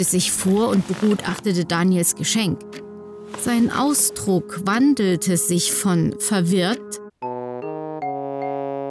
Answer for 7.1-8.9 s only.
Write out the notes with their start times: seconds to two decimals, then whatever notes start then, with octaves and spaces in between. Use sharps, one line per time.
7.22 B2 A5
7.62 D#3 G#4
8.01 C#3 F#5
8.42 F#5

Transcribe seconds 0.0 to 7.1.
sich vor und begutachtete Daniels Geschenk. Sein Ausdruck wandelte sich von verwirrt